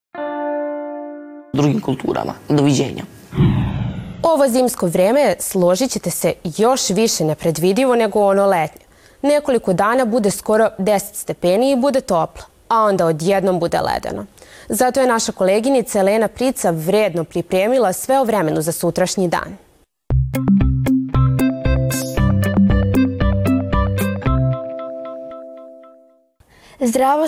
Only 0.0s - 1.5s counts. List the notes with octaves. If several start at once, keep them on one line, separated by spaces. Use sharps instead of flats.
D4 F4